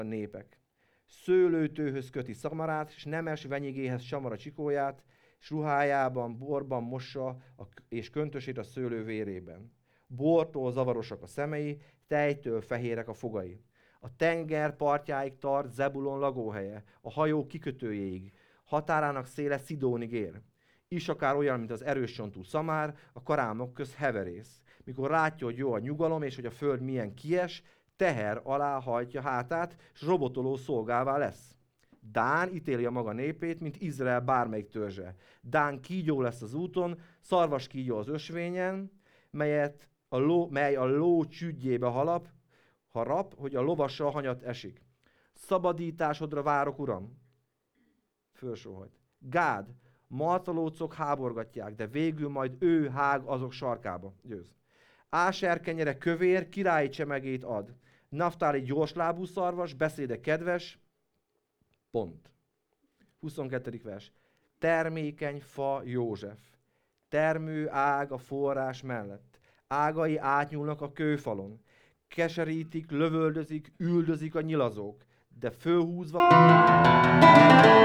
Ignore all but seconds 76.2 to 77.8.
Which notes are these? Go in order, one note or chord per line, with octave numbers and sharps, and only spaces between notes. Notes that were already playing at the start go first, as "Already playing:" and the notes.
Already playing: F4
E3
A2
E2
B2
E2
A2 E4
E3 D4
C4
A2 A3